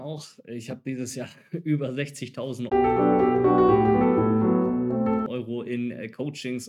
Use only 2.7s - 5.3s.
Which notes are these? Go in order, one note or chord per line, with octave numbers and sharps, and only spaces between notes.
B2 G4
A4
F#3 B3 D4 G4
A4
B2 G4
G4
F#3 B3 D4 F#4
F#4
A2 G4
G4
F#3 B3
A4
A2
F#3 B3
B2
A3 C4
A4